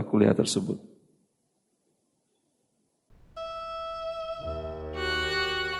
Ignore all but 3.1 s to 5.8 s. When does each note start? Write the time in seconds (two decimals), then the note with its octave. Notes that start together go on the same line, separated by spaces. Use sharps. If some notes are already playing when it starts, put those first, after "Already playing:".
3.37 E5
4.41 D#2
4.96 F#4 G4 F#6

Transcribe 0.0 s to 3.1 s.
kuliah tersebut.